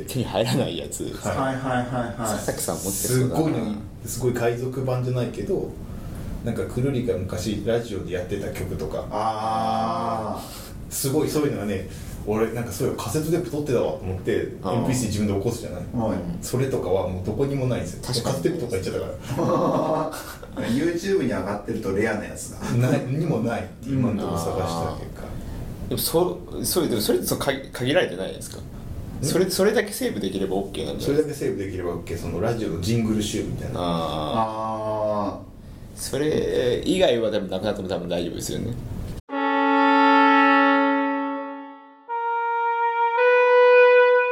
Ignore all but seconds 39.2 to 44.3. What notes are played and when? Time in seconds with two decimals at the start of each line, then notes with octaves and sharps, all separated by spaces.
39.31 C#4 A4
42.09 A#4
43.18 B4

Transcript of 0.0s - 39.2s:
手に入らないやつ。ははいはいはいはい。佐々木さん持ってすそうだな。ごいのすごい海賊版じゃないけどなんかくるりが昔ラジオでやってた曲とか。あすごいそういうのがね俺なんかそういうカセットテープ撮ってたわと思ってあー。MP3 自分で起こすじゃない。はい。それとかはもうどこにもないんですよ。確かにカセットテープとか言っちゃったか YouTube に上がってるとレアなやつだ。らないにもない。って今のところ探した結果。でもそそれでもそれって限られてないですか？それそれだけセーブできれば OK なんじゃないそれだけセーブできれば OK そのラジオのジングル集みたいな。あああそれ以外は多分なくなっても多分大丈夫ですよね。